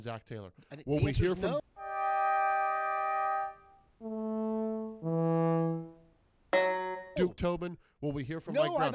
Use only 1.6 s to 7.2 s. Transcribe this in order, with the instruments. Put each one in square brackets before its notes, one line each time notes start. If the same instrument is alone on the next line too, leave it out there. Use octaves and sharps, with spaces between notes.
[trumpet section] G4 D5 D#5 G5
[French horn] A3
E3
[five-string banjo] F#3